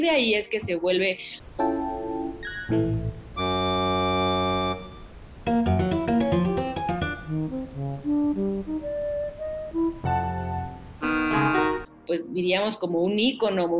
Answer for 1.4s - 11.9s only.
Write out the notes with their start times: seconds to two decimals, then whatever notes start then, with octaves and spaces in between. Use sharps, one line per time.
1.59 C#4 E4 F4 A4 G5 A5
2.43 F#6 G#6 A#6
2.69 A#1 A2 E3 A3
3.37 F#2 D6
5.47 A#3
5.66 F#2
5.79 F#3
5.91 E4
6.08 A#3
6.20 C#4
6.32 F3
6.45 G4
6.57 C4
6.76 G#5
6.88 F3
7.01 D4
7.26 D#3
7.50 C4
7.73 C#3
8.05 D4
8.35 G3
8.66 D#4
8.82 D5
9.38 D#5
9.73 E4
10.03 F2 C3 F#5 A5
11.03 D#3 B3
11.31 C#3 G#3 A3
11.54 F#4 A#4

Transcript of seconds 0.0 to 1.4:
de ahí es que se vuelve,